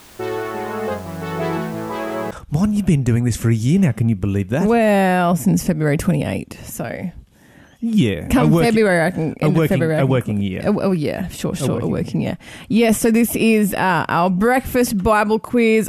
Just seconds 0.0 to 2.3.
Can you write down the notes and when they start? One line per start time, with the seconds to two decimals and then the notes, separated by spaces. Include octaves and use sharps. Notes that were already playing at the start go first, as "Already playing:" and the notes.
0.19 A2 F#4 A4
0.37 A2
0.54 G#3
0.71 G#3
0.81 A4
0.87 F#2 G#4 C5
1.05 E3
1.21 F#2 F#4 A4
1.38 E3 E4 G#4
1.55 A3 F#4
1.73 A2
1.89 F#3 E4 G#4
2.06 F#3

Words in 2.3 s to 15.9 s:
Mon, you've been doing this for a year now. Can you believe that? Well, since February 28. So yeah. come A working- February, I can. a end working- February, a working year. Oh, oh, yeah, sure, sure, a working working, year. Yeah, so this is uh, our breakfast Bible quiz.